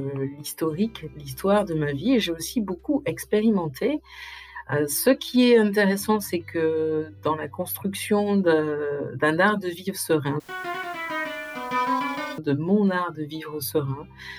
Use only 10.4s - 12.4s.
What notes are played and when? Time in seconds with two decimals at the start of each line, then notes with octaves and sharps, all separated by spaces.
10.49 F#4
10.64 F4
10.74 F#4
10.83 F4
10.94 E4
11.10 D#4
11.25 D4
11.55 B3
11.71 B3
11.87 C4
12.01 C#4
12.17 D4